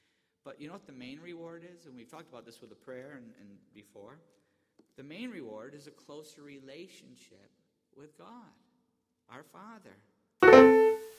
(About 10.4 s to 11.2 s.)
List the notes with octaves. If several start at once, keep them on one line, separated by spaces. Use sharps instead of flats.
F#4
A4
C4
A4